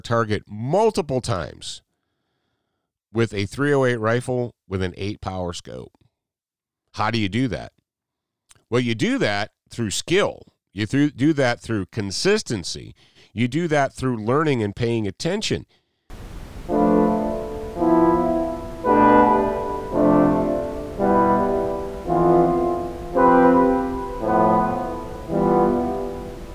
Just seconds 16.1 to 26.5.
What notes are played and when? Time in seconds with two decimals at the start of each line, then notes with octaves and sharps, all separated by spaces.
16.68 F3 A3 D4 F4 B4
17.77 F3 B3 E4
18.84 B2 A3 D4 G4 B4
19.91 C3 F3 A3 D4
20.98 B2 G3 B3 E4 B4
22.06 F2 E3 B3 F4
23.13 F3 C4 G4 B4
24.20 A2 F3 B3
25.28 E3 G3 B3 F4